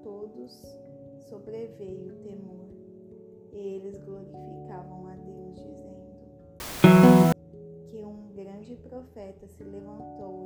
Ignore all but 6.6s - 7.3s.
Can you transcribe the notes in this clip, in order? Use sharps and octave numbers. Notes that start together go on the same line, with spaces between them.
E3 F#3
B3